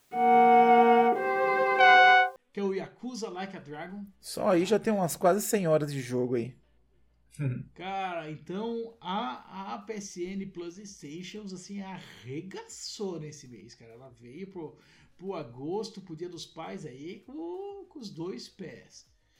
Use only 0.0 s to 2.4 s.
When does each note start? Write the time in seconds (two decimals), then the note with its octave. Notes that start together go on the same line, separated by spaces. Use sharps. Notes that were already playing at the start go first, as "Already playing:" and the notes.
0.17 A#3 F#5
1.17 G4 C5
1.79 F#5